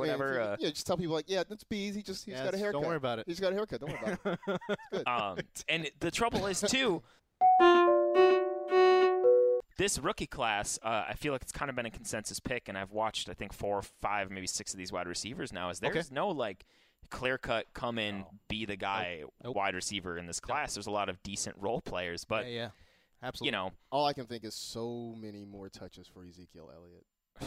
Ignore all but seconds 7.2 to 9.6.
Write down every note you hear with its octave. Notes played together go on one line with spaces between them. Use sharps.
F#5
F4
D5
F#4
F#4
B4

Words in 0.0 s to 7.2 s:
I mean, whatever. if uh, yeah, just tell people like, yeah, that's Bees. He just he's Yeah, got a haircut. don't worry about it. He's got a haircut. Don't worry about it. It's good. um, and the trouble is too,